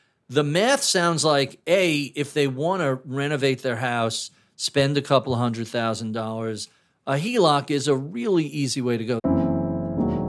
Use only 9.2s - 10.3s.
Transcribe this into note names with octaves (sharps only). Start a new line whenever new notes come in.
F#1 F#2 E3 C4 E4
E1 D#2 D#3 F#3